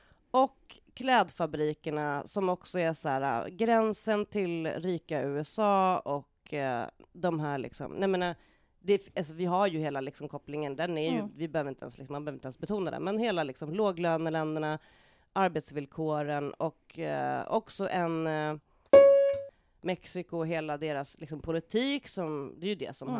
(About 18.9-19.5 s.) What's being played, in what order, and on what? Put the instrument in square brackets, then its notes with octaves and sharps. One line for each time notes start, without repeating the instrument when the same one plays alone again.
[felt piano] C#5